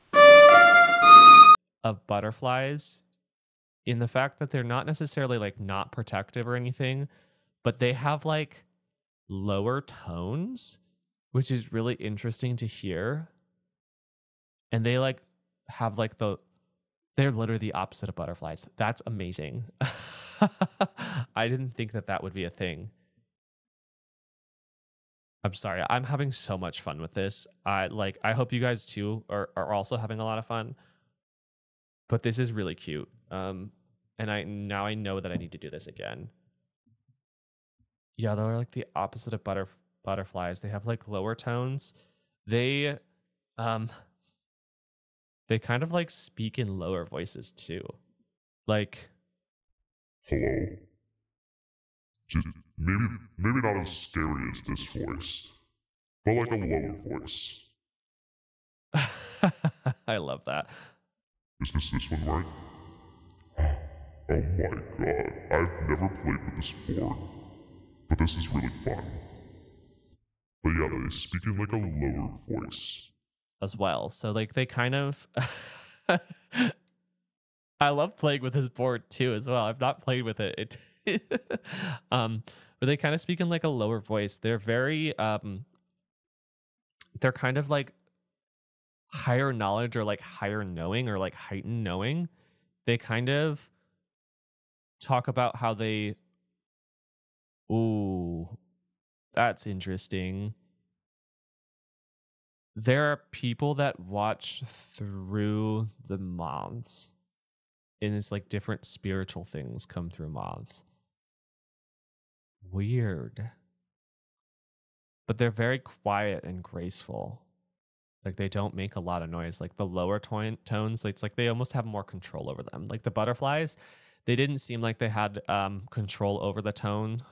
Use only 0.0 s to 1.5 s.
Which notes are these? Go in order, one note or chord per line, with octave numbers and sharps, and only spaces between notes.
D5
F5
D#6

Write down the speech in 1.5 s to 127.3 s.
of butterflies in the fact that they're not necessarily like not protective or anything, but they have like lower tones, which is really interesting to hear. And they like have like the they're literally the opposite of butterflies. That's amazing. I didn't think that that would be a thing. I'm sorry. I'm having so much fun with this. I like I hope you guys too are, are also having a lot of fun. But this is really cute. Um and I now I know that I need to do this again. Yeah, they're like the opposite of butter butterflies. They have like lower tones. They um they kind of like speak in lower voices too. Like hello just maybe maybe not as scary as this voice, but like a lower voice. I love that. Is this this one right? Oh my god, I've never played with this board, but this is really fun. But yeah, they speak in like a lower voice. As well. So like they kind of I love playing with this board too as well. I've not played with it. It um, but they kind of speak in like a lower voice. They're very um, they're kind of like higher knowledge or like higher knowing or like heightened knowing. They kind of talk about how they Ooh, that's interesting. There are people that watch through the moths. And it's like different spiritual things come through moths. Weird. But they're very quiet and graceful. Like they don't make a lot of noise. Like the lower to- tones, it's like they almost have more control over them. Like the butterflies, they didn't seem like they had um, control over the tone.